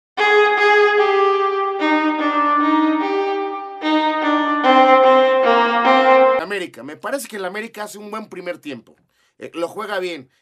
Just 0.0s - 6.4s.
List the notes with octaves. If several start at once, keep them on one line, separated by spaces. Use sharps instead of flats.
G#4
G#4
G4
D#4
D4
D#4
G4
D#4
D4
C4
C4
A#3
C4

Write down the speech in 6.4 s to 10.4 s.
América. Me parece que el América hace un buen primer tiempo. Eh, lo juega bien,